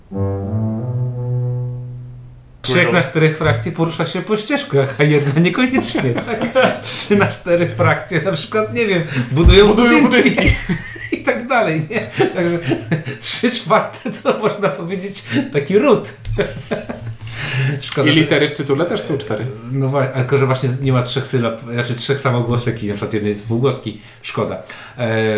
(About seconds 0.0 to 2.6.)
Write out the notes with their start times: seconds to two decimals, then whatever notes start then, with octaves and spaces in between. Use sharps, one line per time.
0.12 G2
0.47 A2
0.80 B2
1.15 B2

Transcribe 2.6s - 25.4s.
Trzech na czterech frakcji porusza się po ścieżkach, a jedna niekoniecznie. Tak? Trzy na cztery frakcje na przykład, nie wiem, budują, Budują budynki. budynki. Tak dalej, nie? Także trzy czwarte to można powiedzieć taki ród. Szkoda, I że- litery w tytule też są cztery. No właśnie, tylko że właśnie nie ma trzech sylab, znaczy trzech samogłosek i na przykład jednej z półgłoski. Szkoda.